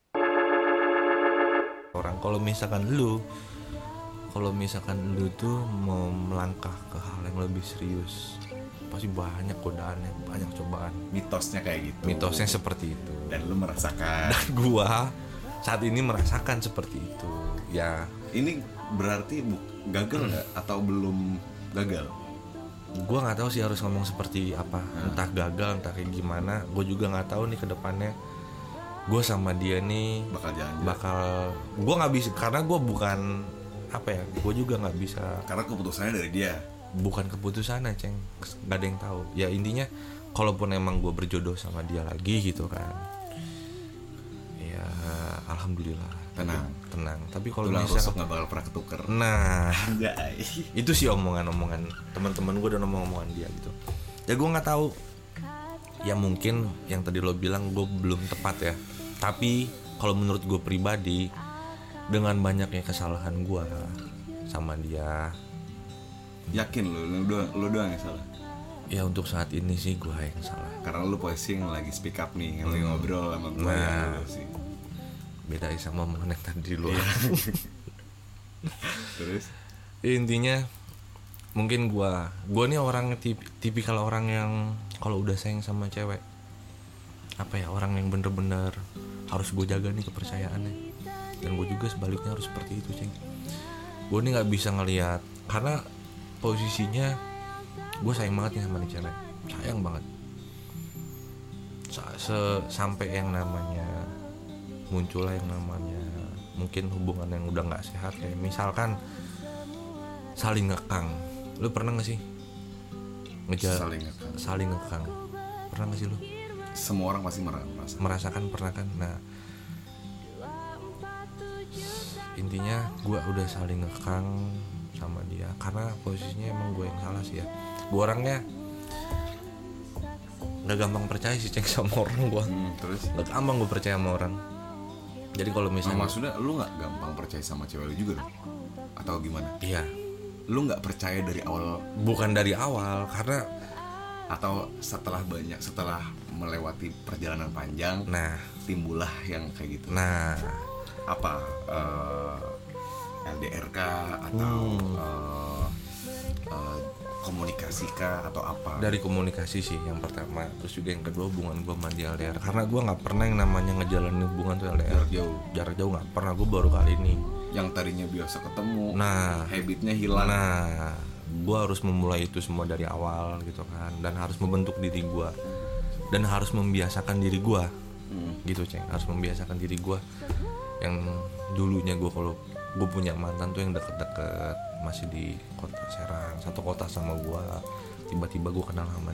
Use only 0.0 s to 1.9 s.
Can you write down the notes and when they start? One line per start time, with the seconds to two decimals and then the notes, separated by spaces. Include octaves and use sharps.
0.15 D4 F4 G#4 A4 C#5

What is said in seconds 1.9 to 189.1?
orang kalau misalkan lu kalau misalkan lu tuh mau melangkah ke hal yang lebih serius pasti banyak godaannya banyak cobaan. Mitosnya kayak gitu. mitosnya seperti itu. Dan lu merasakan. dan gua saat ini merasakan seperti itu. Ya. Ini berarti gagal nggak? Atau belum gagal? gua nggak tahu sih harus ngomong seperti apa. Entah gagal entah kayak gimana. Gue juga nggak tahu nih ke depannya. Gue sama dia nih Bakal jalan. bakal gue nggak bisa karena gue bukan apa ya gue juga nggak bisa. Karena keputusannya dari dia. Bukan keputusannya ceng nggak ada yang tahu. Ya intinya kalaupun emang gue berjodoh sama dia lagi gitu kan. Ya alhamdulillah. Tenang. tenang. Tapi kalau misalkan nggak bakal pernah ketuker. nah. Itu sih omongan-omongan teman-teman gue dan omong-omongan dia gitu. Ya gue nggak tahu. Ya mungkin yang tadi lo bilang gue belum tepat ya. Tapi kalau menurut gue pribadi dengan banyaknya kesalahan gue sama dia Yakin lu, lu doang, lu doang yang salah. ya untuk saat ini sih gue yang salah. Karena lu posisi yang lagi speak up nih, yang lagi ngobrol sama gue Nah. ya lu sih. beda sama yang tadi lo Terus? Intinya mungkin gua gua nih orang tip, tipikal orang yang kalau udah sayang sama cewek apa ya orang yang bener-bener harus gue jaga nih kepercayaannya. Dan gue juga sebaliknya harus seperti itu ceng. Gue nih nggak bisa ngelihat karena posisinya gue sayang banget nih sama nih cewek sayang banget. Se- sampai yang namanya muncullah yang namanya mungkin hubungan yang udah nggak sehat kayak misalkan saling ngekang. Lu pernah gak sih? Ngejar Saling ngekang. saling ngekang. Pernah gak sih lu? Semua orang pasti merasa. merasakan pernah kan? Nah intinya gue udah saling ngekang sama dia. Karena posisinya emang gue yang salah sih ya. Gue orangnya nggak gampang percaya sih ceng sama orang gue Hmm, terus? Nggak gampang gue percaya sama orang. Jadi kalau Nah, misalnya maksudnya lu nggak gampang percaya sama cewek lu juga dong? Atau gimana? iya. Lu nggak percaya dari awal? Bukan dari awal karena atau setelah banyak setelah melewati perjalanan panjang nah. timbullah yang kayak gitu? Nah. Apa eh, LDR kah atau Hmm. eh, eh, komunikasi kah atau apa? Dari komunikasi sih yang pertama. Terus juga yang kedua hubungan gue sama dia LDR karena gue nggak pernah yang namanya ngejalanin hubungan tuh LDR Jarak jauh. jarak jauh nggak pernah. Gue baru kali ini. Yang tadinya biasa ketemu nah. habitnya hilang. Nah. Gue harus memulai itu semua dari awal gitu kan. Dan harus membentuk diri gue dan harus membiasakan diri gue Hmm. gitu ceng. Harus membiasakan diri gue yang dulunya gue kalau gue punya mantan tuh yang deket-deket masih di kota Serang satu kota sama gue tiba-tiba gue kenal sama